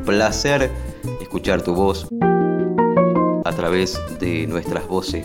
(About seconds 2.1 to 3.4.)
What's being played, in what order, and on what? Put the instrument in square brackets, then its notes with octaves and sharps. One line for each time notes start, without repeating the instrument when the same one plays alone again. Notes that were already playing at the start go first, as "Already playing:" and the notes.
Already playing: [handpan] A#3
[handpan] F3 [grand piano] G4 G5
[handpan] D#4
F#4
[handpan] A#3 [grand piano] A#4 A#5
[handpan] F3 [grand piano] C#5 C#6
[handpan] D#4 [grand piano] C5 C6